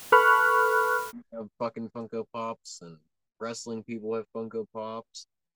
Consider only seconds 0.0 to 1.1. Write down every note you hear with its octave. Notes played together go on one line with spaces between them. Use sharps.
A4 B4 B5 C#6 F6 F#6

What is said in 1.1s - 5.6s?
Have fucking Funko Pops, and wrestling people have Funko Pops,